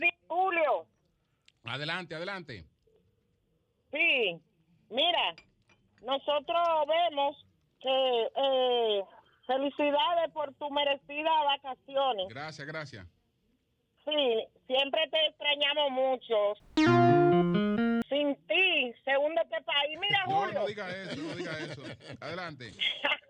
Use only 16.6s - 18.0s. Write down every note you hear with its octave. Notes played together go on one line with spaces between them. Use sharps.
D#4
B2 F4
D3
F3
G#3
A#3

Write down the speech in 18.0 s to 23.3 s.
Sin ti, segundo este país. Mira, Julio. No, no diga eso, no diga eso. Adelante.